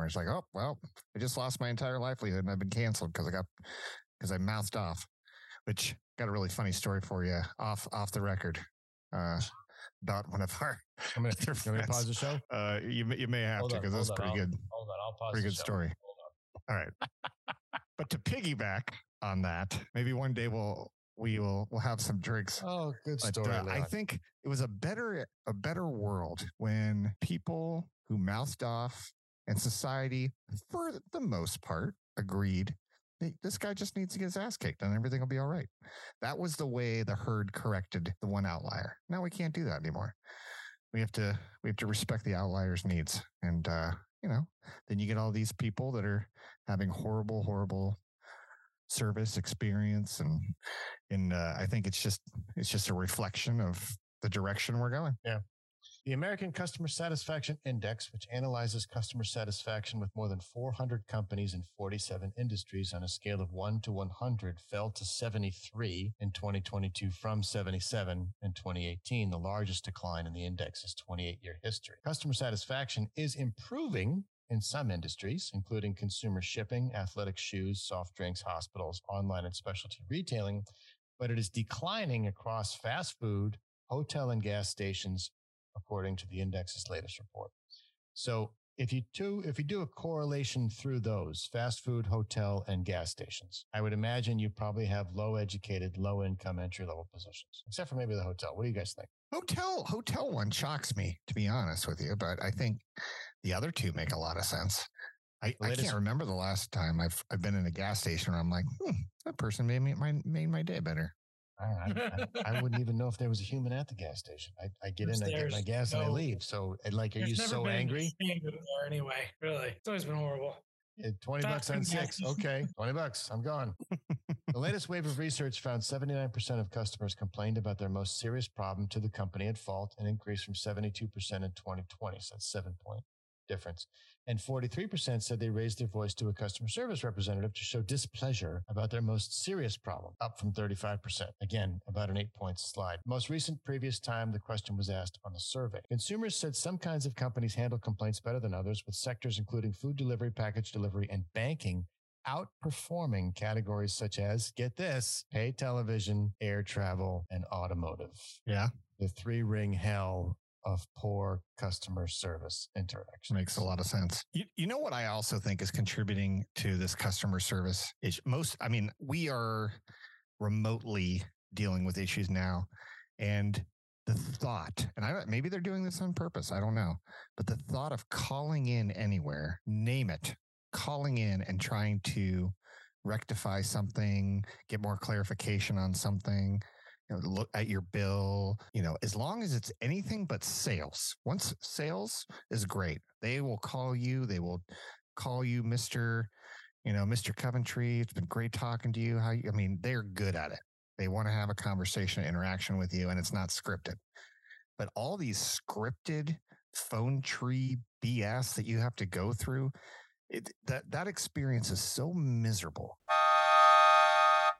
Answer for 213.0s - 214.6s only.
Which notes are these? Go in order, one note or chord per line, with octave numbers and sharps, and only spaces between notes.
D#5 F5 G5 A5 C#6 D#6